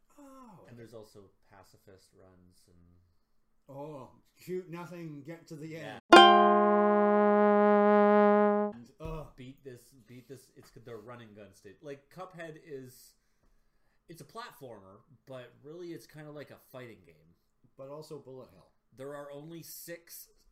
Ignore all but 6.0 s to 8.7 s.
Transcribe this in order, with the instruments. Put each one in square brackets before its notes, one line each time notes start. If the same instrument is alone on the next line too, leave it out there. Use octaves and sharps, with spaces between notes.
[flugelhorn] G#3 [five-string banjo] F4 G5